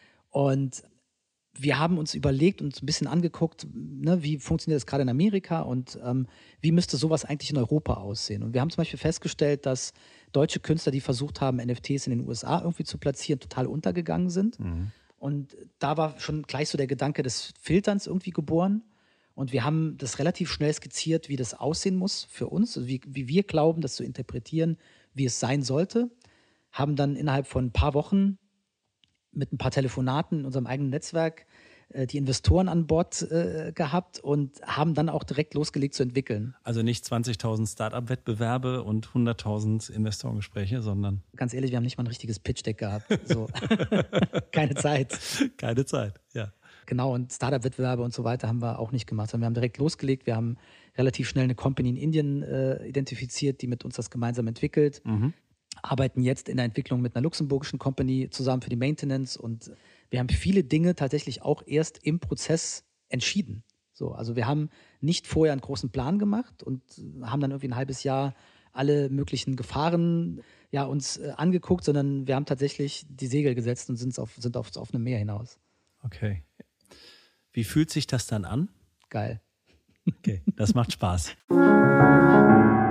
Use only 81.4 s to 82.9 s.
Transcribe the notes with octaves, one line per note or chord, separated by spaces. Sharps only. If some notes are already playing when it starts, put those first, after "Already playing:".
F3 C#4
G#3
C#3
D2
F3
G#3
A2